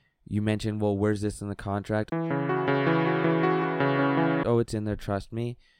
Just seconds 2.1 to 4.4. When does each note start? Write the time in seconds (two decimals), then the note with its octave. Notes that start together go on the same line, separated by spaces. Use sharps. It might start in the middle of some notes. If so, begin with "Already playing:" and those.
2.12 E3
2.30 C#3
2.49 F#4
2.68 C#3
2.87 E3
3.06 F#4
3.24 E3
3.43 F#4
3.62 F#4
3.80 C#3
3.99 C#4
4.17 E3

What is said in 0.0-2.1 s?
you mention, well, where's this in the contract?